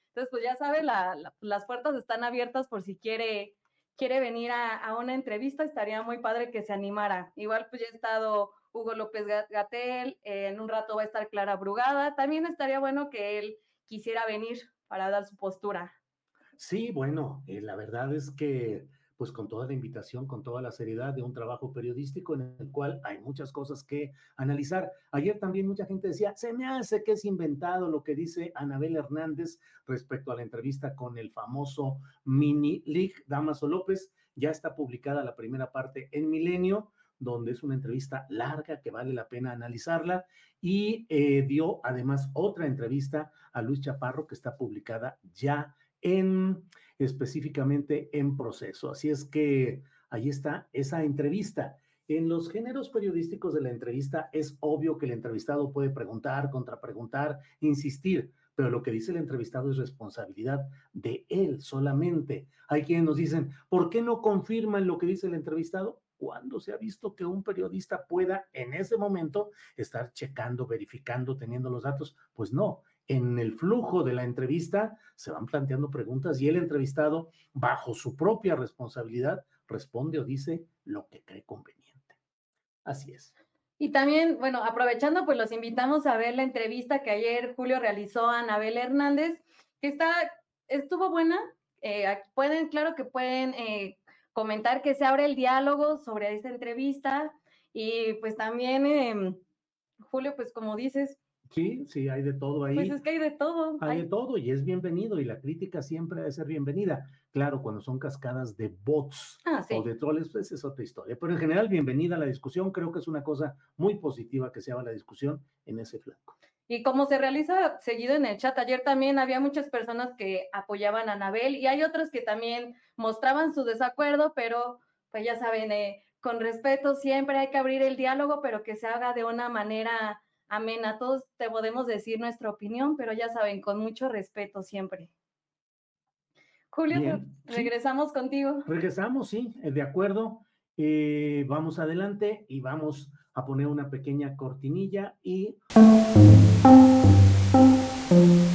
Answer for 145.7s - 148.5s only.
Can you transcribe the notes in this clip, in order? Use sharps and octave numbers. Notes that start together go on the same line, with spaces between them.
A3
G#2
F2
C4
G2
C4
F3